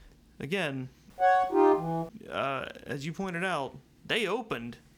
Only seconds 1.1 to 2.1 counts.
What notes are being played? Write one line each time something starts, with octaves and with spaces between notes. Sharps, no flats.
C#5 F#5
D#4 F4 G4
E3